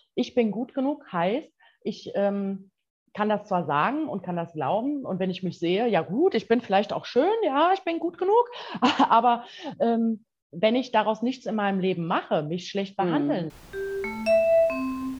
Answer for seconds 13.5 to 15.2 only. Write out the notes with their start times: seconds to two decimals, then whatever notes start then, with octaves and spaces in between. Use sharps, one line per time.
13.73 G4
14.04 A3
14.26 E5
14.70 C4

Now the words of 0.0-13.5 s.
Ich bin gut genug heißt, ich ähm, kann das zwar sagen und kann das glauben und wenn ich mich sehe, ja gut, ich bin vielleicht auch schön, ja, ich bin gut genug, aber ähm, wenn ich daraus nichts in meinem Leben mache, mich schlecht behandeln mhm.